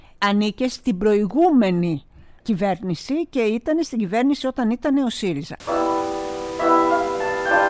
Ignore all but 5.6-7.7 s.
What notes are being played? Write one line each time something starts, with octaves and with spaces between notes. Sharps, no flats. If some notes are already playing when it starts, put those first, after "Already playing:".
G3 B3 E4 D5
G3 B3 E4 E5
F5
A5
G5
G3 D4 F4 A5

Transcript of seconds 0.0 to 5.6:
ανήκε στην προηγούμενη κυβέρνηση και ήταν στην κυβέρνηση όταν ήταν ο ΣΥΡΙΖΑ.